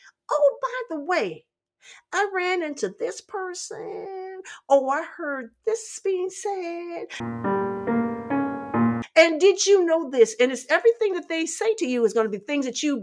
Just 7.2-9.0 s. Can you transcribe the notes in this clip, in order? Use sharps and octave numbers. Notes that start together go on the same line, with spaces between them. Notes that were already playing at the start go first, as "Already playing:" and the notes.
Already playing: A#2
G3
A#3
C#4
A#2